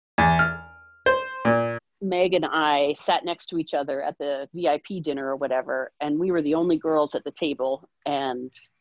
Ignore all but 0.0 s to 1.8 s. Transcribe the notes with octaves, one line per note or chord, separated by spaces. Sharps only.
E2
F6
C5
A#2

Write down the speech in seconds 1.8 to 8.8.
Meg and I sat next to each other at the VIP dinner or whatever, and we were the only girls at the table, and